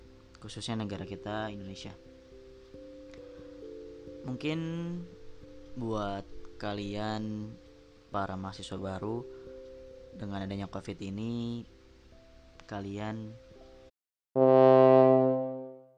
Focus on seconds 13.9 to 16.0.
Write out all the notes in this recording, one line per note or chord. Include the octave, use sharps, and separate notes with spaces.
C3